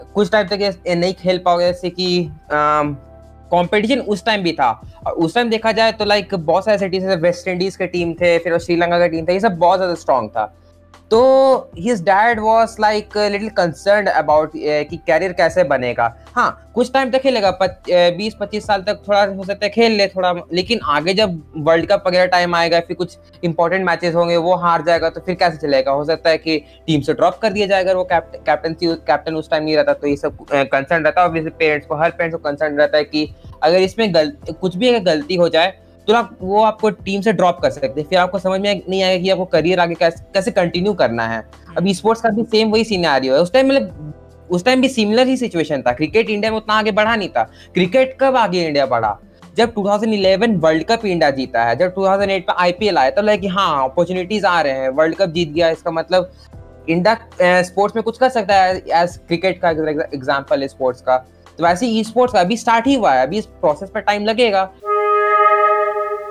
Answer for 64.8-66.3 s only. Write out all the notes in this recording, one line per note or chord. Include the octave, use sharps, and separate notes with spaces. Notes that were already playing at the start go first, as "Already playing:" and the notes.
G#4 D#5